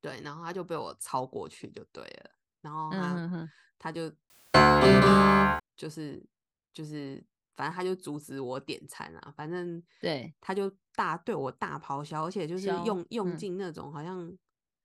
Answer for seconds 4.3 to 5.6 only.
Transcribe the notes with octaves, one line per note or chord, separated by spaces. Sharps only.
D2 F#4
C3 G3
G3 G#3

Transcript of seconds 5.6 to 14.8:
就是就是反正他就阻止我点餐啊，反正对他就大对我大咆哮，而且就是用用尽那种好像。